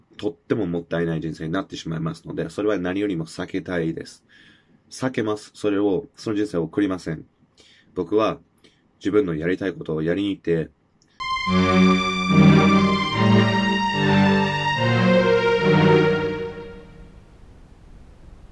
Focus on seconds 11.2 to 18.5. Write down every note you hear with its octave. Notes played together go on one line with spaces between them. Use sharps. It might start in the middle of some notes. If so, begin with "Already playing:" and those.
Already playing: C6
F#2 F#3 D6
F#2 D#3 G3 D6
C6
A2 G3 A#5
G2 D3 G3 A5
A#5
A#2 F#3 C5
A#4
G2 D#3 F#3 A#4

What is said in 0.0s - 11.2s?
とってももったいない人生になってしまいますので、それは何よりも避けたいです。避けます。それを、その人生を送りません。僕は自分のやりたいことをやりに行って、